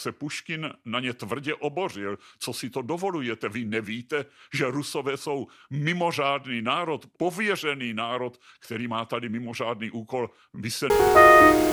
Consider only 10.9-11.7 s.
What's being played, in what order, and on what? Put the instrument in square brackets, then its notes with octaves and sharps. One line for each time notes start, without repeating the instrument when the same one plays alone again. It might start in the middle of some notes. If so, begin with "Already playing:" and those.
Already playing: [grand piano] G#4 A#4
F#4
[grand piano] F4 [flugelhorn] D#5
[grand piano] D#4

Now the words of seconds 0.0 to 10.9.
se Puškin na ně tvrdě obořil. Co si to dovolujete? Vy nevíte, že Rusové jsou mimořádný národ, pověřený národ, který má tady mimořádný úkol. Vy se